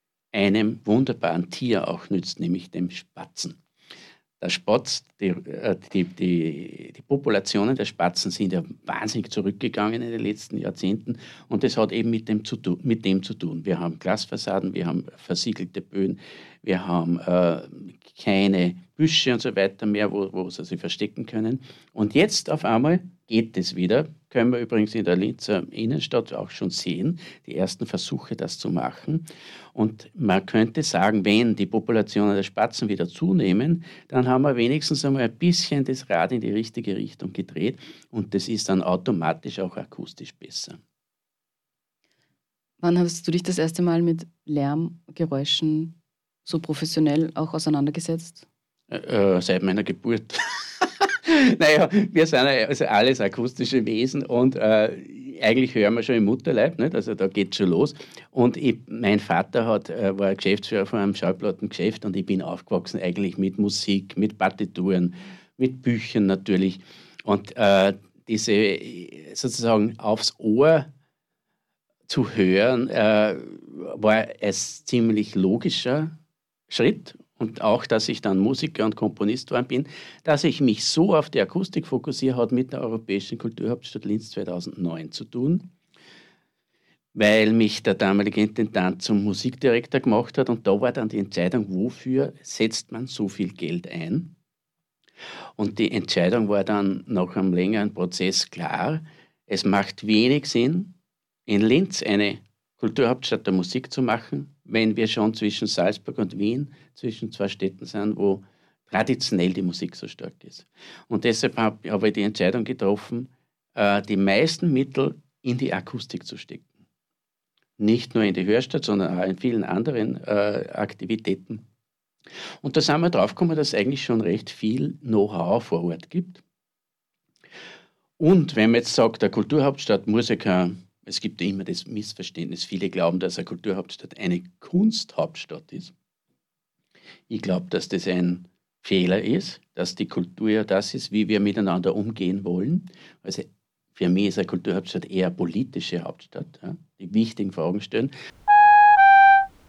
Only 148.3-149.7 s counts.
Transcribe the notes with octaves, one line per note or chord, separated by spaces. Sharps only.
G#5
G5